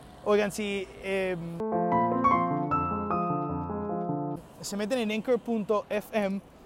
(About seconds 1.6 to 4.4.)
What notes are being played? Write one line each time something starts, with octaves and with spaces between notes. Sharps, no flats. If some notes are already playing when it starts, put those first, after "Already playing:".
Already playing: A3
F3
A#2 B5
C4
C#6
F3 C6
D3
F2 E6
G#3
F3 D#6
D3
F2
G#3
F3
D3